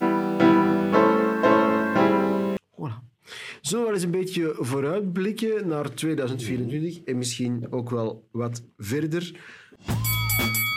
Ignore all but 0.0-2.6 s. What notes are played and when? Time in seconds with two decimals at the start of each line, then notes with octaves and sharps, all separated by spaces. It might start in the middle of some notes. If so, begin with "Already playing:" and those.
Already playing: E3 G3 B3 E4
0.40 E3 G3 B3 E4
0.92 A3 C#4 E4 A4 C5
1.43 A3 C#4 E4 A4 C5
1.95 G3 C4 E4 G#4